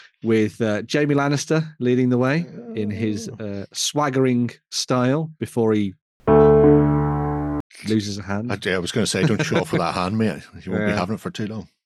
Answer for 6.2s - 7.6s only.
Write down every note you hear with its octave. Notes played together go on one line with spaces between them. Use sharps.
D2 A3
D3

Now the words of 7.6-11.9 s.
loses a hand. I, I was going to say, don't show off with that hand, mate. You won't be having it for too long.